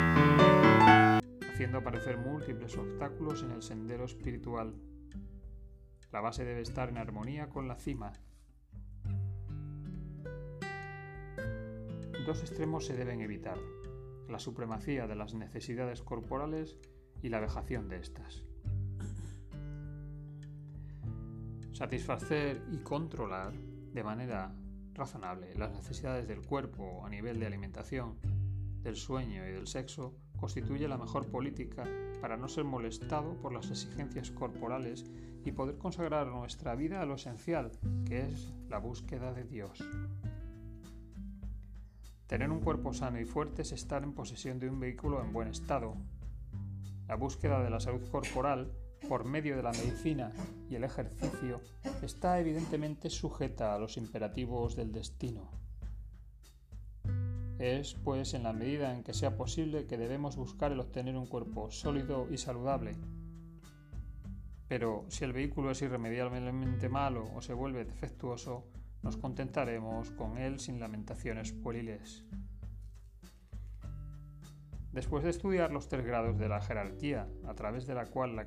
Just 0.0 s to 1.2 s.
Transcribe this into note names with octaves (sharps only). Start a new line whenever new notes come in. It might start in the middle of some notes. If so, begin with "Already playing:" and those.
Already playing: E2
D3
F#3 D5
A2
A5
A2 F#5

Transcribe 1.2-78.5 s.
haciendo aparecer múltiples obstáculos en el sendero espiritual. La base debe estar en armonía con la cima. Dos extremos se deben evitar, la supremacía de las necesidades corporales y la vejación de estas. Satisfacer y controlar de manera razonable las necesidades del cuerpo a nivel de alimentación, del sueño y del sexo constituye la mejor política para no ser molestado por las exigencias corporales y poder consagrar nuestra vida a lo esencial, que es la búsqueda de Dios. Tener un cuerpo sano y fuerte es estar en posesión de un vehículo en buen estado. La búsqueda de la salud corporal por medio de la medicina y el ejercicio está evidentemente sujeta a los imperativos del destino. Es, pues, en la medida en que sea posible que debemos buscar el obtener un cuerpo sólido y saludable, pero si el vehículo es irremediablemente malo o se vuelve defectuoso, nos contentaremos con él sin lamentaciones pueriles. Después de estudiar los tres grados de la jerarquía, a través de la cual la